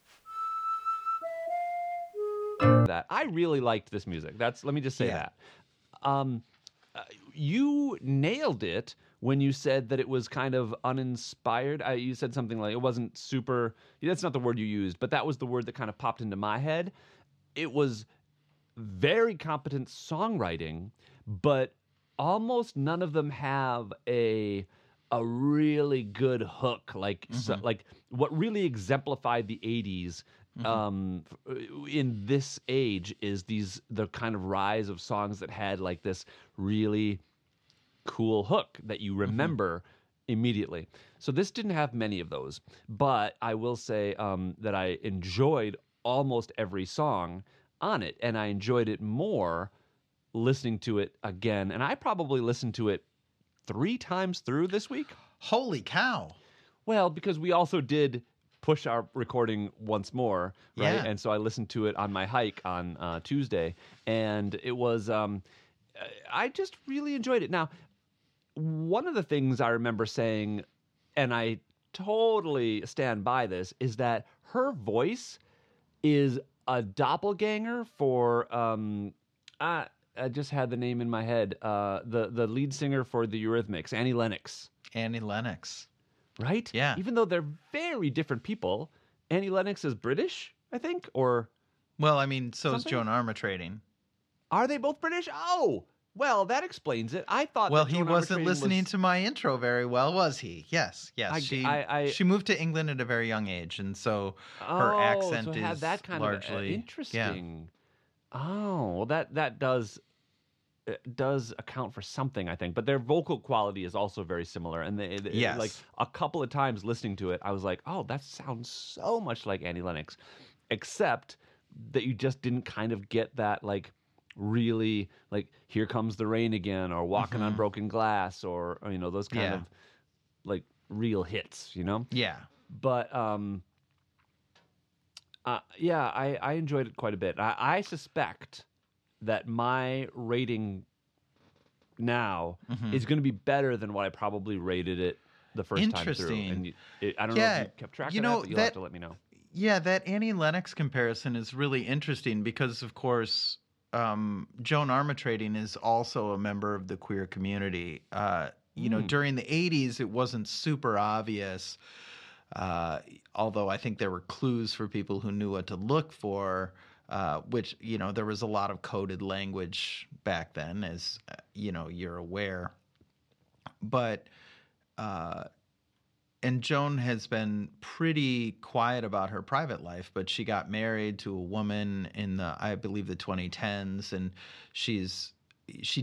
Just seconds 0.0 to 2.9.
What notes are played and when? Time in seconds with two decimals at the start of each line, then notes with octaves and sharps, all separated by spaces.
0.27 E6
1.23 E5
1.49 F5
2.15 G#4
2.60 A#2 D4 C5 E6